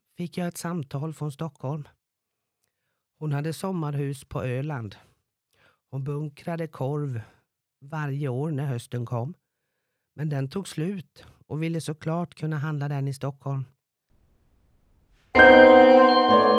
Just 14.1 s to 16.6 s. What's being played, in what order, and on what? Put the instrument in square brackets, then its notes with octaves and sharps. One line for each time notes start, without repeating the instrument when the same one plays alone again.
[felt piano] B3 D#4 D#5 [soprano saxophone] C4 [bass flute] F#5 [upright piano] G6 C7
[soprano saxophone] C6
[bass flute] A3 [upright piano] B4 C#5 D5